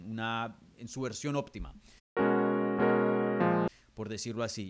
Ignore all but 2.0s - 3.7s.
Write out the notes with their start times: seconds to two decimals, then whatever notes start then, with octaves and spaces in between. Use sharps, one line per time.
2.17 B2 G#3 C#4 F#4 A#4
2.78 B2 G#3 C#4 F#4 A#4
3.40 A#2 F3 G#3